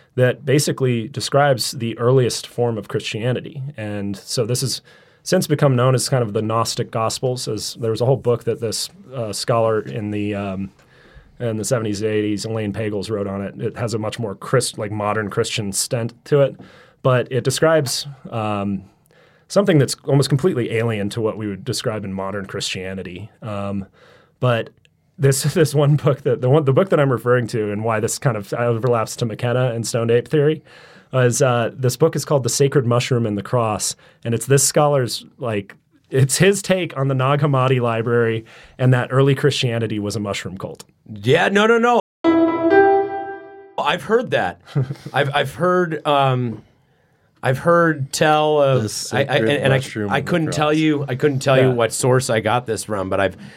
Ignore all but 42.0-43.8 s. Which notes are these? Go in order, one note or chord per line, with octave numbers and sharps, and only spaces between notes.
E4
E4
G4